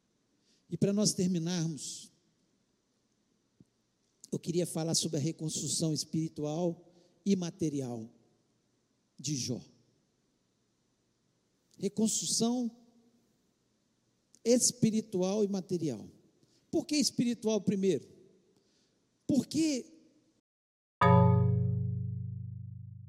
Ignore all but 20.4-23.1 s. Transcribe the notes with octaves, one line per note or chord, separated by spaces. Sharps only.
G2 B2 F3 G#4 C#5 A5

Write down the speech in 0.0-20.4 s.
E para nós terminarmos, eu queria falar sobre a reconstrução espiritual e material de Jó. Reconstrução espiritual e material. Por que espiritual primeiro? Porque